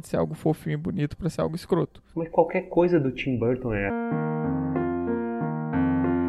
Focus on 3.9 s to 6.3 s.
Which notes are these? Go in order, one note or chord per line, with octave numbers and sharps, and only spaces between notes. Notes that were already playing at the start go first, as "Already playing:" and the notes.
Already playing: A#3
D#3
F2
F4
A#3
D#3
F2
F4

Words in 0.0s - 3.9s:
de ser algo fofinho e bonito pra ser algo escroto. Mas qualquer coisa do Tim Burton é